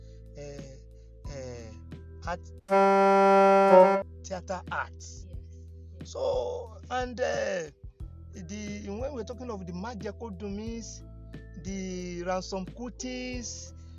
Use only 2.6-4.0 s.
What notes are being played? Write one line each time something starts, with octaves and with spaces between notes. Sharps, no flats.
G3
F#3
G3